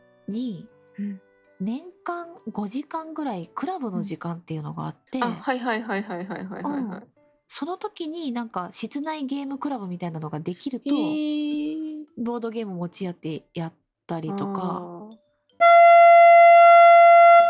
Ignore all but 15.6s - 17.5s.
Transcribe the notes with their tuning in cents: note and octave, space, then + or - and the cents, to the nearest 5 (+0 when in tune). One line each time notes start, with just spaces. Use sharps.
F5 -35